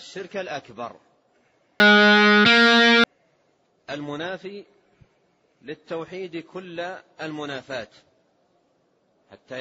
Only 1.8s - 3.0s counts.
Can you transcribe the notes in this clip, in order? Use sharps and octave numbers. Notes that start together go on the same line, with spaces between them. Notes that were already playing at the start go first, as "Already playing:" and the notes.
Already playing: G#3
A#3